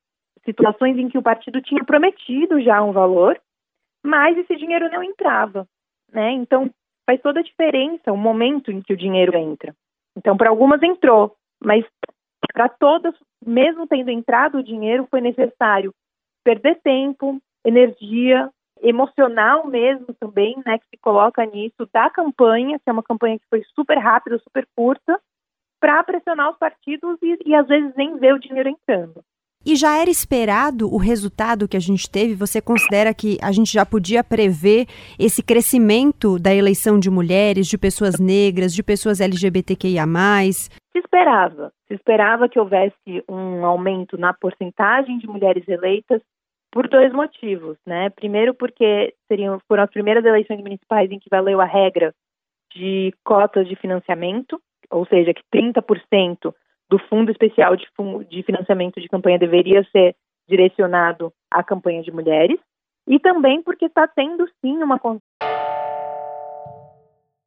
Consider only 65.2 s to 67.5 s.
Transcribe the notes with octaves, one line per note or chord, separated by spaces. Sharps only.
A4 D5 D#5 F5 F#5 A5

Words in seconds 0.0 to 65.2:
situações em que o partido tinha prometido já um valor, mas esse dinheiro não entrava, né? Então, faz toda a diferença o momento em que o dinheiro entra. Então, para algumas entrou, mas para todas, mesmo tendo entrado o dinheiro, foi necessário perder tempo, energia, emocional mesmo também, né, que se coloca nisso da campanha, que é uma campanha que foi super rápida, super curta, para pressionar os partidos e, e às vezes nem ver o dinheiro entrando. E já era esperado o resultado que a gente teve? Você considera que a gente já podia prever esse crescimento da eleição de mulheres, de pessoas negras, de pessoas LGBTQIA? Se esperava. Se esperava que houvesse um aumento na porcentagem de mulheres eleitas por dois motivos, né? Primeiro, porque seriam, foram as primeiras eleições municipais em que valeu a regra de cotas de financiamento, ou seja, que 30% do Fundo Especial de, de Financiamento de Campanha deveria ser direcionado à campanha de mulheres, e também porque está tendo, sim, uma